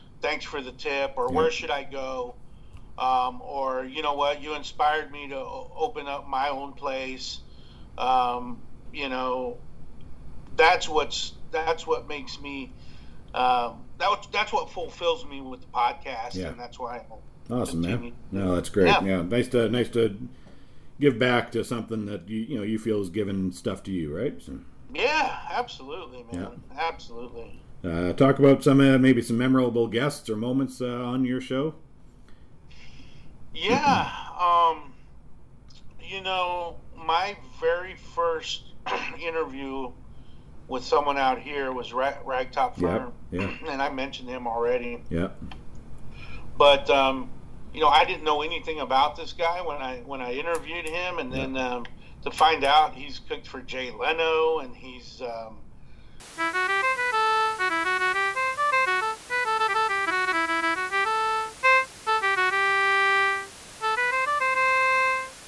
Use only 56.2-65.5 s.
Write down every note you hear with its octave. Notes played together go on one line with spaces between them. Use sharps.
E4
F#4
G4
C5
B4
A4
F#4
E4
F#4
F#4
G4
C5
D5
C5
F#4
A4
B4
A4
A4
G4
A4
G4
E4
F#4
F#4
E4
E4
E4
F#4
G4
A4
C5
A4
G4
F#4
G4
A4
B4
C5
D5
C5
C5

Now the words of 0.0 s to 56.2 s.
Thanks for the tip." Or Yeah. where should I go? Um, or you know what, you inspired me to open up my own place. Um, you know, that's what's that's what makes me. Um, that was, that's what fulfills me with the podcast, Yeah. and that's why. I Awesome, man. No, that's great. Yeah. Yeah. nice to nice to give back to something that you you know you feel is giving stuff to you, right? So, Yeah, absolutely, man. Absolutely. uh, talk about some uh, maybe some memorable guests or moments uh, on your show. Yeah. Um, you know, my very first interview with someone out here was Ra- Ragtop Yeah, Firm, yeah. and I mentioned him already. Yeah, But um, you know, I didn't know anything about this guy when I when I interviewed him, and then um, to find out he's cooked for Jay Leno, and he's um,